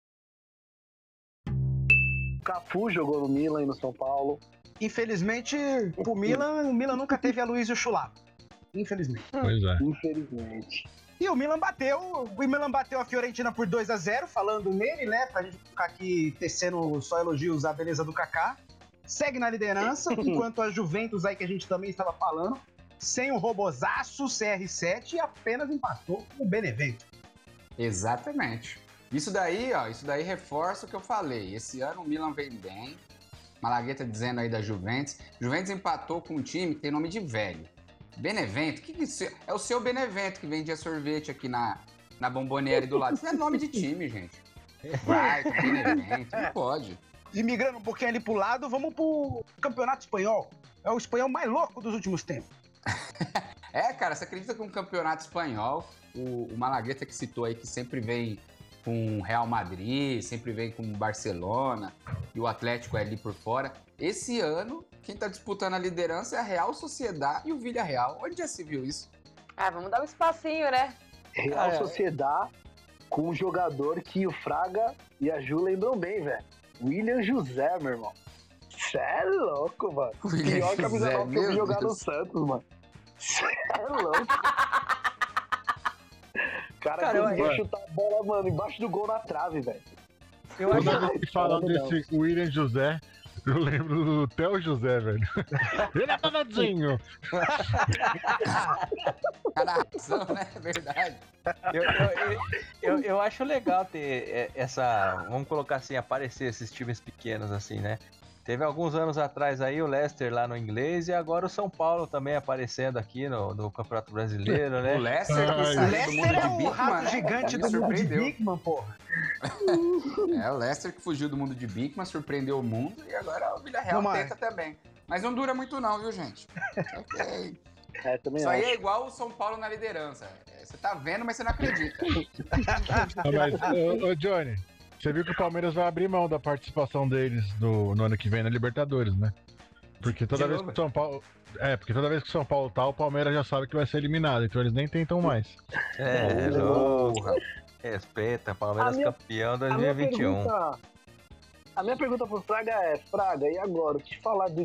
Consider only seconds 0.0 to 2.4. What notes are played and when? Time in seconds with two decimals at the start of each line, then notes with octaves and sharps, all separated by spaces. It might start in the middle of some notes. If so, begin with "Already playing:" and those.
1.47 C2
1.90 E7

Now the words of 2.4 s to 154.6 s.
Cafu jogou no Milan e no São Paulo. Infelizmente, pro Milan, o Milan nunca teve a Luiz Chulapa. Infelizmente. Pois é. Infelizmente. E o Milan bateu, o Milan bateu a Fiorentina por 2 a 0 falando nele, né? Pra gente ficar aqui tecendo só elogios à beleza do Kaká. Segue na liderança, enquanto a Juventus aí que a gente também estava falando, sem o robozaço CR7 e apenas empatou com o Benevento. Exatamente. Isso daí, ó, isso daí reforça o que eu falei. Esse ano o Milan vem bem. Malagueta dizendo aí da Juventus. Juventus empatou com um time que tem nome de velho. Benevento? Que que é? O seu Benevento que vendia sorvete aqui na, na Bomboniere do lado. Isso é nome de time, gente. Brighton, Benevento, não pode. E migrando um pouquinho ali pro lado, vamos pro Campeonato Espanhol. É o espanhol mais louco dos últimos tempos. É, cara, você acredita que um campeonato espanhol, o, o Malagueta que citou aí, que sempre vem com Real Madrid, sempre vem com Barcelona, e o Atlético é ali por fora. Esse ano, quem tá disputando a liderança é a Real Sociedade e o Villarreal. Onde já se viu isso? Ah, vamos dar um espacinho, né? Real É. Sociedade com um jogador que o Fraga e a Ju lembram bem, velho. William José, meu irmão. Cê é louco, mano. William Pior camisa José, nova que eu vi jogar no. Santos, mano. É louco. Cara, Cara, eu- conseguiu chutar a bola, mano, embaixo do gol na trave, velho. Eu acho que não. desse William José, eu lembro do Theo José, velho. Ele é danadinho. A narração, né? É verdade. Eu, eu, eu, eu- eu acho legal ter é, essa. Vamos colocar assim, aparecer esses times pequenos assim, né? Teve alguns anos atrás aí o Leicester lá no inglês e agora o São Paulo também aparecendo aqui no, no Campeonato Brasileiro, O né? Leicester Ai. que saiu do Leicester mundo é de o Bigman, rato né? gigante do mundo de surpreendeu. Bigman, porra. É, o Leicester que fugiu do mundo de Bigman, surpreendeu o mundo e agora o Villarreal lá. tenta também. Mas não dura muito não, viu, gente? Que é- também Isso aí acho. é igual o São Paulo na liderança. É, Você tá vendo, mas você não acredita. Mas, ô, ô, Johnny, você viu que o Palmeiras vai abrir mão da participação deles no, no ano que vem na Libertadores, né? Porque toda De vez novo? que o São Paulo. É, porque toda vez que o São Paulo tá, o Palmeiras já sabe que vai ser eliminado, então eles nem tentam mais. É, louco. Respeita, Palmeiras minha- campeão A minha 2021. pergunta, a minha pergunta pro Fraga é, Fraga, e agora? O que falar do